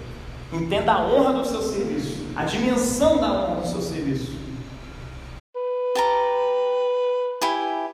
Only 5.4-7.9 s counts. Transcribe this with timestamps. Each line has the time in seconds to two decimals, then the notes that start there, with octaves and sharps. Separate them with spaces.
5.55 B4
5.95 G4 A5 A#5
7.42 E4 G4 G#5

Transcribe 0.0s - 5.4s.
entenda a honra do seu serviço, a dimensão da honra do seu serviço.